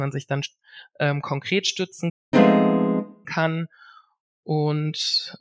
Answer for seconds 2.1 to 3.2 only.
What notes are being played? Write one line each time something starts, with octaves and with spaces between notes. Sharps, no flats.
F3 G#3 A3 B3 C4 D#4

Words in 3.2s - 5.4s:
kann. Und